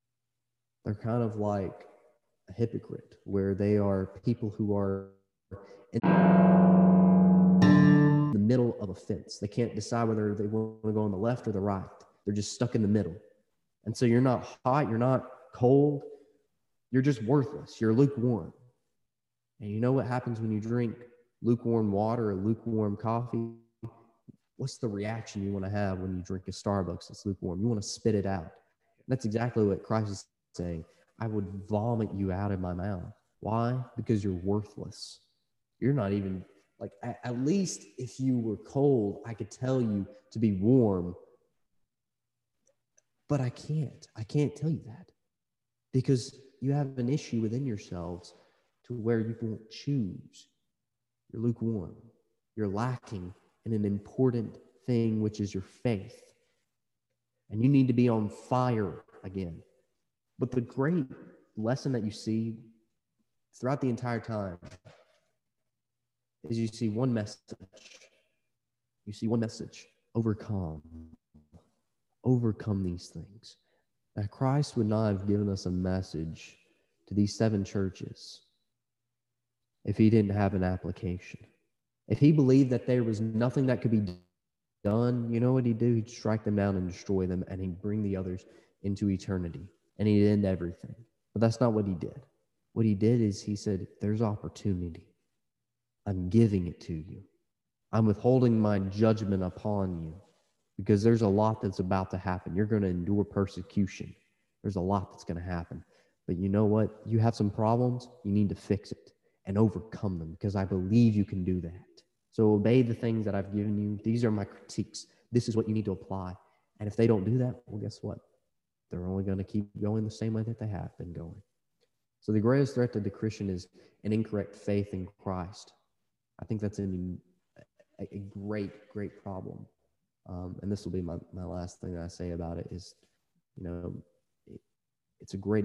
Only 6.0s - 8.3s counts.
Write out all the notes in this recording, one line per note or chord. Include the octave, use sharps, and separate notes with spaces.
F#2 E3
D3